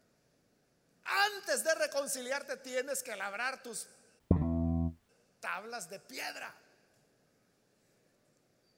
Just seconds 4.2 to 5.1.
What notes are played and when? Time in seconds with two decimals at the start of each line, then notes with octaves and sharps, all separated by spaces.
4.30 F2
4.36 D3
4.41 E2